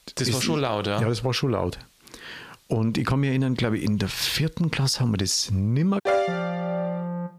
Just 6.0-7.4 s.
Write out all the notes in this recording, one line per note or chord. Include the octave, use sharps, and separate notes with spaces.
G4 D5 F5
F3